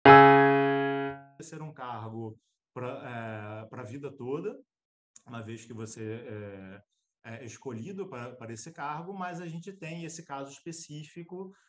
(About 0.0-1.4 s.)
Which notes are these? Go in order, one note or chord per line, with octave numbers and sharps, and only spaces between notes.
C#3 G#5 E6